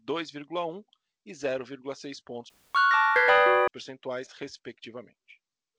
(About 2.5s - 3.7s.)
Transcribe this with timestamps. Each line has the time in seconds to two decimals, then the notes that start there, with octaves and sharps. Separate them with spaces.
2.75 C#6 F6 F#6
2.91 A5 D6 F6 A#6
3.16 B4 G6 G#6 B6 C7
3.28 B4 D5 G5 B5 D#6 G#6
3.46 F#4